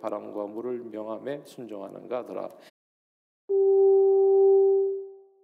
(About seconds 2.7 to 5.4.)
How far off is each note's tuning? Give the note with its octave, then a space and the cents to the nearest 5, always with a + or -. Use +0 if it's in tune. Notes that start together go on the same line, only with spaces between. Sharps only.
G4 -10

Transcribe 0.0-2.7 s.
바람과 물을 명함에 순종하는가 하더라.